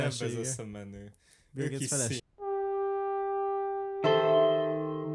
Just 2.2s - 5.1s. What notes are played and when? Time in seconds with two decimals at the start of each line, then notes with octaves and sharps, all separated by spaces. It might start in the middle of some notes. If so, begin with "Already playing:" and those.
2.41 G4
4.04 D#3 A4 C5 E5 C6